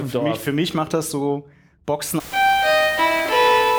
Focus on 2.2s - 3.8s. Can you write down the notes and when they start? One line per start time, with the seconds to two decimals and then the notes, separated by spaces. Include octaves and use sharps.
2.32 G5
2.64 D#5
2.97 E4
3.27 A4 B4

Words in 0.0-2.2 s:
dem Dorf. Mich, für mich macht das so Boxen